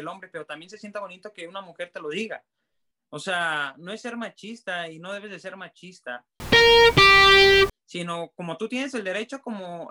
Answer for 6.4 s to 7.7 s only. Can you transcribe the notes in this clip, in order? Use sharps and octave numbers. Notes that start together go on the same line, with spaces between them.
A#4
G4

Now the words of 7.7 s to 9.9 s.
sino como tú tienes el derecho, como